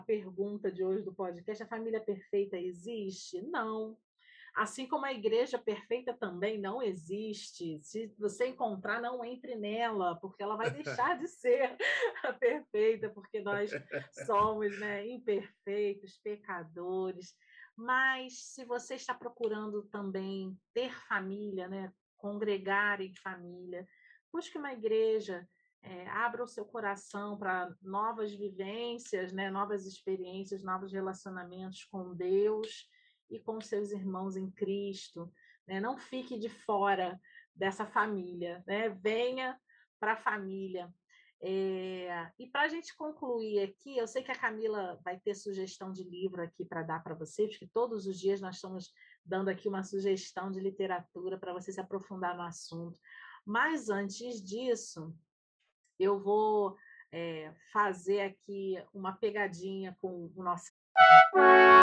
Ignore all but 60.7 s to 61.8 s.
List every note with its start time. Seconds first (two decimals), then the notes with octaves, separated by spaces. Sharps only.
60.97 E5 F#5
61.35 A3 C#4 F#4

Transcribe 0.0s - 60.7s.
pergunta de hoje do podcast, a família perfeita existe? Não. Assim como a igreja perfeita também não existe. Se você encontrar, não entre nela, porque ela vai deixar de ser perfeita, porque nós somos né, imperfeitos, pecadores. Mas se você está procurando também ter família, né, congregar em família, busque uma igreja, é, abra o seu coração para novas vivências, né, novas experiências, novos relacionamentos com Deus e com seus irmãos em Cristo. Né? Não fique de fora dessa família, né? venha para a família. É, e para a gente concluir aqui, eu sei que a Camila vai ter sugestão de livro aqui para dar para vocês, porque todos os dias nós estamos dando aqui uma sugestão de literatura para você se aprofundar no assunto. Mas antes disso, eu vou é, fazer aqui uma pegadinha com o nosso